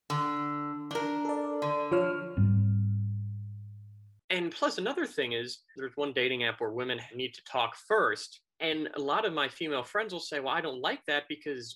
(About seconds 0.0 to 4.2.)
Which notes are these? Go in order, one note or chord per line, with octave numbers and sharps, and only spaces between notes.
D3
D4 A#4
A4 D5
D3
F3 C#5 F6
G#2 G3 C4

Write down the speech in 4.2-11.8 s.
And plus, another thing is there's one dating app where women need to talk first. And a lot of my female friends will say, Well, I don't like that because,